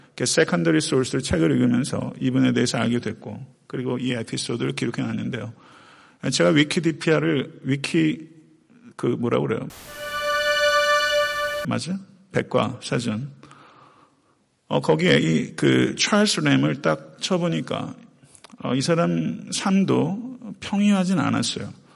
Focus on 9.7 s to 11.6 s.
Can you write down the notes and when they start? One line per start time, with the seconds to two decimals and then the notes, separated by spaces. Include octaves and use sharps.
9.86 D5 F#6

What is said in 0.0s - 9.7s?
secondary source를 책을 읽으면서 이분에 대해서 알게 됐고 그리고 이 에피소드를 기록해 놨는데요. 제가 위키디피아를 위키 그 뭐라 그래요?